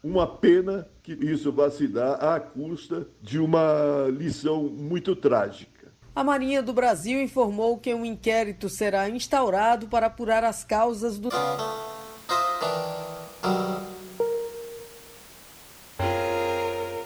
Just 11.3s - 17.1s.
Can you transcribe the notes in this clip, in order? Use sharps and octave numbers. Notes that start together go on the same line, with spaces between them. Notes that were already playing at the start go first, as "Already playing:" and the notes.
C#3 B3 F4 D5
A3
D#4 F4 C5 D#5 E5
D#3 E3 D4
B1 D#3 F#3 G3
A#4
F#2 C4 F4 G#4 A#4 C#5 G5